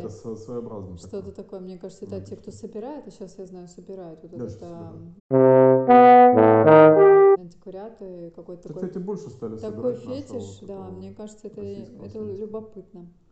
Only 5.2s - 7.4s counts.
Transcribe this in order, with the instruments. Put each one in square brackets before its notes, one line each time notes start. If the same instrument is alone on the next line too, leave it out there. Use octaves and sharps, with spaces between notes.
[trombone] C3
B3
A2
D#3
G4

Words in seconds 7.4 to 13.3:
антиквариаты, какой-то Это, такой, кстати, больше стали такой собирать нашего фетиш, да, мне кажется, это, это любопытно.